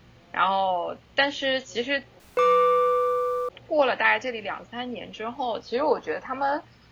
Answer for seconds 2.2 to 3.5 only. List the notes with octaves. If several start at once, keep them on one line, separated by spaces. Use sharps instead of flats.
B4 D6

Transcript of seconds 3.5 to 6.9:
过了大概这里两三年之后，其实我觉得他们，